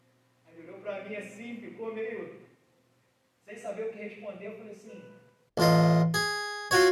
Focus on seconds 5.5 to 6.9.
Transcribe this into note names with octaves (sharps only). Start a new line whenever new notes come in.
A1 F4 D#5
G#4
F4 F#4 C#5